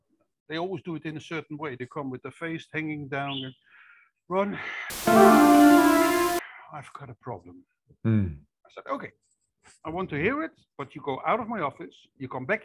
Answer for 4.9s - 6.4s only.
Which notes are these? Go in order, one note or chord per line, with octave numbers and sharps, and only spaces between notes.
A3 F4
G4
F4
D4
D4
F4
E4
F4